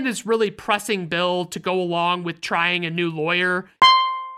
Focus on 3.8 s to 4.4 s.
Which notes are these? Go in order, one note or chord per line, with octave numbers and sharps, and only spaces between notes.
C6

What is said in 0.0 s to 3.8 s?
is really pressing Bill to go along with trying a new lawyer.